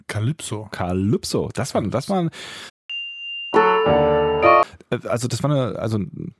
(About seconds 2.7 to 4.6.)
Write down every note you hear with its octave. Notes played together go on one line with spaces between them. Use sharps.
F7
F#3 A4 B5
D#2 D3 D5 F#5
F4 D5 D#5 C#6 D7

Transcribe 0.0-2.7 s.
Calypso. Calypso. Das war, das war,